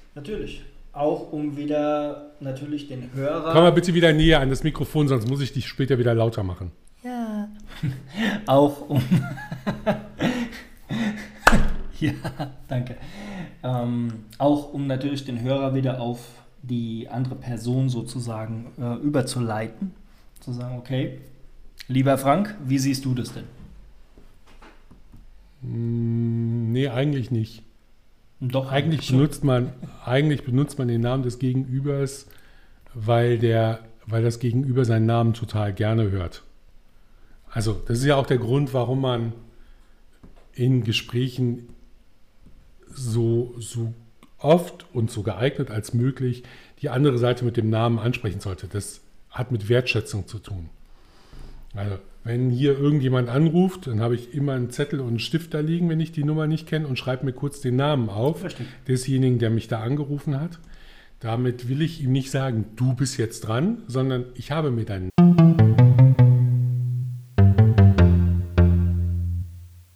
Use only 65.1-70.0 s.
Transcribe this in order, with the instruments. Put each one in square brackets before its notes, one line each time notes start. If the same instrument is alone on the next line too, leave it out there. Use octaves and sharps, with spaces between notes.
[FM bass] F3
E3
A2
B2
C3
B2
G2
A2
G2
F2
F2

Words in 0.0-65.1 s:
Natürlich. Auch um wieder natürlich den Hörer. Komm mal bitte wieder näher an das Mikrofon, sonst muss ich dich später wieder lauter machen. Ja. Auch um. ja, danke. Ähm, auch um natürlich den Hörer wieder auf die andere Person sozusagen äh, überzuleiten. Zu sagen, okay, lieber Frank, wie siehst du das denn? Hm, nee, eigentlich nicht. Doch, Eigentlich schon. benutzt man, eigentlich benutzt man den Namen des Gegenübers, weil, der, weil das Gegenüber seinen Namen total gerne hört. Also das ist ja auch der Grund, warum man in Gesprächen so, so oft und so geeignet als möglich die andere Seite mit dem Namen ansprechen sollte. Das hat mit Wertschätzung zu tun. Also, wenn hier irgendjemand anruft, dann habe ich immer einen Zettel und einen Stift da liegen, wenn ich die Nummer nicht kenne, und schreibe mir kurz den Namen auf Richtig. desjenigen, der mich da angerufen hat. Damit will ich ihm nicht sagen, du bist jetzt dran, sondern ich habe mir deinen